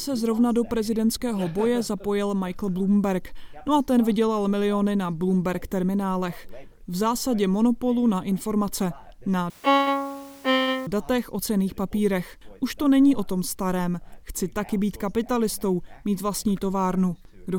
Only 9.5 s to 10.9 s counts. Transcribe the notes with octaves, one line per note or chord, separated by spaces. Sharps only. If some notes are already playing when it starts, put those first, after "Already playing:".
C#4
C4